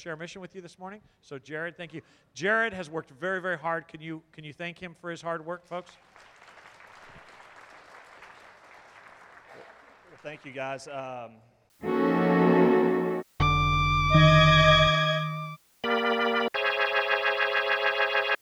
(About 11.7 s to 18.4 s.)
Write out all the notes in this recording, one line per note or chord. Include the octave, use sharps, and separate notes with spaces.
F3 A#3 C#4 D#4 F#4 A4
F1 D3 D6
D#3 D#5 G#6
A#3 G4 A#4 D5 B5
G#4 C5 C#5 E5 G#5 A#5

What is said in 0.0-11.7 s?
share a mission with you this morning. So, Jared, thank you. Jared has worked very, very hard. Can you, can you thank him for his hard work, folks? Well, thank you, guys. Um,